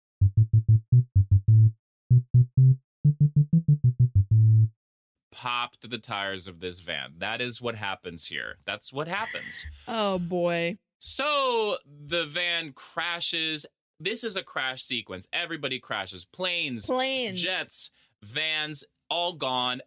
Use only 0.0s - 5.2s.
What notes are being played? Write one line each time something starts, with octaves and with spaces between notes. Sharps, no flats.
G2
A2
A2
A2
B2
G2
G2
A2
B2
B2
C3
D3
D3
D3
E3
D3
B2
B2
G2
A2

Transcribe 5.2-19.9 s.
popped the tires of this van. That is what happens here. That's what happens. Oh boy. So the van crashes. This is a crash sequence. Everybody crashes. Planes, Planes. jets, vans, all gone.